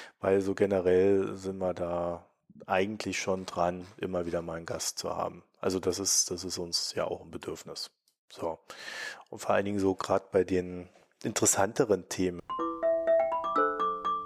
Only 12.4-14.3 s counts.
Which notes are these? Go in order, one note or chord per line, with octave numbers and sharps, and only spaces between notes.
C6
E4 B4 D6
E5
E5
G5
B5
D6
D4 A4 C5 E6
D6
D6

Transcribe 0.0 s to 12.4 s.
weil so generell sind wir da eigentlich schon dran, immer wieder mal einen Gast zu haben. Also das ist, das ist uns ja auch ein Bedürfnis. So. Und vor allen Dingen so gerade bei den interessanteren Themen.